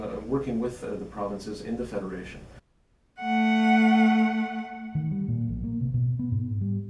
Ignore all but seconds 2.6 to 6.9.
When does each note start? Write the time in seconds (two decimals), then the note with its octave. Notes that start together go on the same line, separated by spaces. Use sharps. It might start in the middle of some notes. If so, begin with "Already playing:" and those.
3.20 A3 F#5
4.95 D#3
5.11 G3
5.28 A#2
5.49 A#1
5.64 A#3
5.81 C3
5.94 B2
6.19 B3
6.32 G#2
6.61 G3